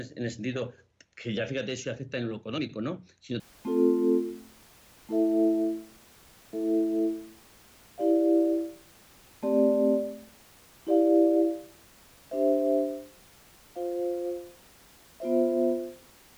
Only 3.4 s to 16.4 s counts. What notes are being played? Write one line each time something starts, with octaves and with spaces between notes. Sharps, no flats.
A3 C4 F4 A4
A3 E4 A4 E5
A3 E4 A4 E5
E4 G4 D5 F5
A3 C4 G4 D5
E4 G4 D5 F5
D4 G4 C5 E5
F4 C5 F5
B3 F4 C5 E5